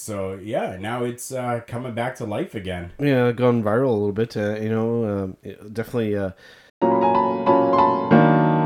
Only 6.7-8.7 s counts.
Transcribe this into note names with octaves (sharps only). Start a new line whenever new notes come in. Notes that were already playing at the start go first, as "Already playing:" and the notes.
A#2 F#3 A#3 C#4 A#5
B5
G#5 A#5
A5 B5
A#2 F#3 A#3 C#4 A5 B5
C6
A5 B5
D#3 F#3 A#3 D4